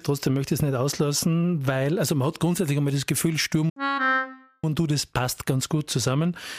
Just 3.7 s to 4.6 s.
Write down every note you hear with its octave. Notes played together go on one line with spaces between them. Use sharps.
C#4
C4